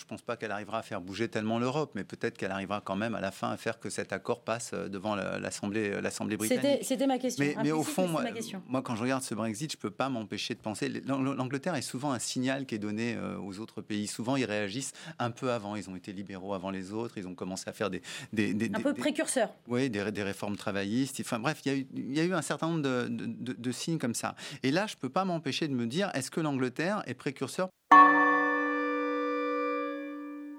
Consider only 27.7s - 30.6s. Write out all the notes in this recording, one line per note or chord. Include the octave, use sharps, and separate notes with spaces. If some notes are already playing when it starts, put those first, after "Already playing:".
D4 B4 C#5 F#5 A#5 C#6 D6 A6